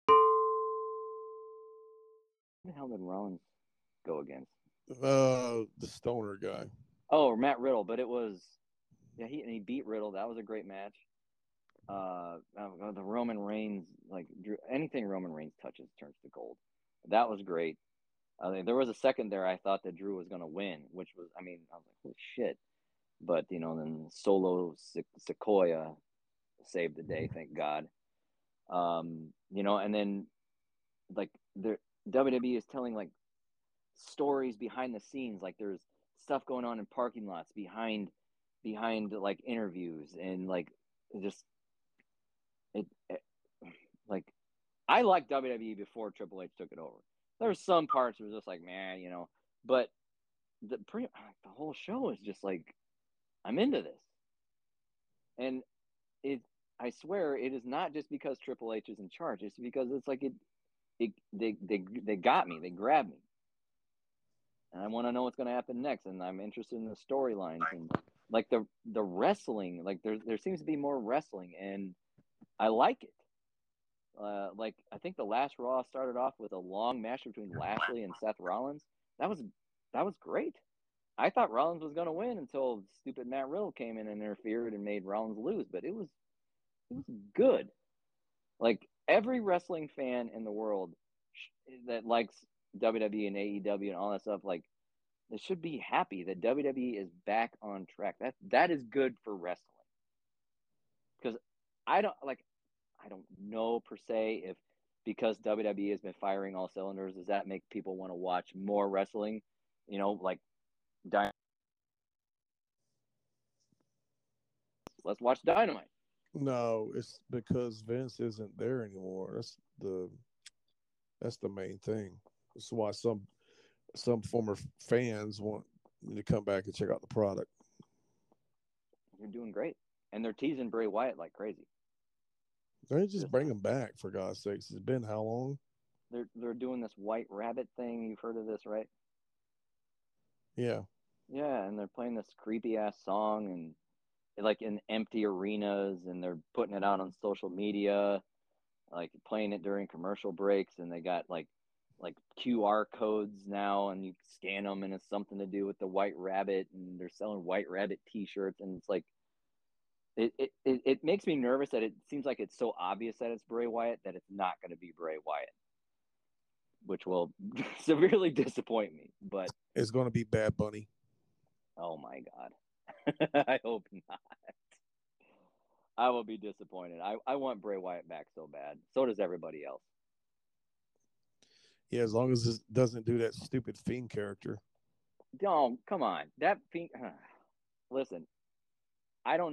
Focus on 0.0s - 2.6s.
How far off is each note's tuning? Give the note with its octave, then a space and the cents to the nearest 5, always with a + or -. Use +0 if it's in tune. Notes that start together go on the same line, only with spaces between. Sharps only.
A4 +0 C6 -10